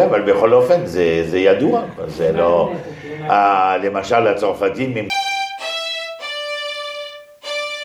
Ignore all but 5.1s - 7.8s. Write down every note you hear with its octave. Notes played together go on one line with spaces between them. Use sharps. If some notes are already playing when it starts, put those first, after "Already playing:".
Already playing: G5
E5
D5
D5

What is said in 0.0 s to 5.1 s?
אבל בכל אופן זה ידוע, זה לא... אה, למשל הצרפתים עם